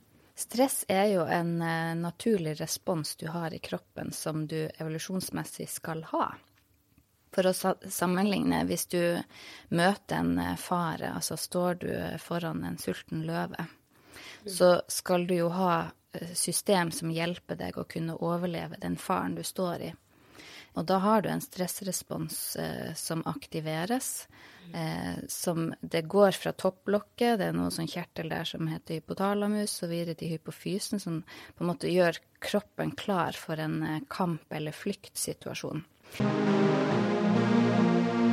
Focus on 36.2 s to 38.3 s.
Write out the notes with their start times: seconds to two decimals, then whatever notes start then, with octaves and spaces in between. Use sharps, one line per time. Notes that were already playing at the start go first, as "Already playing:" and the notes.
Already playing: C3 D#3 G#3
36.47 G3
36.91 A#2 F3 G#3
37.35 A#3
37.80 A#2 F3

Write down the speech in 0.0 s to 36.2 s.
Stress er jo en uh, naturlig respons du har i kroppen som du evolusjonsmessig skal ha. For å sammenligne, hvis du møter en eh, fare, altså står du foran en sulten løve, så skal du jo ha eh, system som hjelper deg å kunne overleve den faren du står i. Og da har du en stressrespons eh, som aktiveres. Eh, som det går fra topplokket, det er noe sånn kjertel der som heter hypotalamus, og videre til hypofysen, som på en måte gjør kroppen klar for en eh, kamp- eller flyktsituasjon.